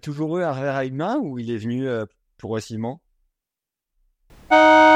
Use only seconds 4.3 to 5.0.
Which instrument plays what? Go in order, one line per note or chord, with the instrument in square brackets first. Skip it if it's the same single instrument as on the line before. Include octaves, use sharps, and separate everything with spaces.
[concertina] D#4 F#5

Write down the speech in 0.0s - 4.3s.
T'as toujours eu un revers à une main ou il est venu euh, progressivement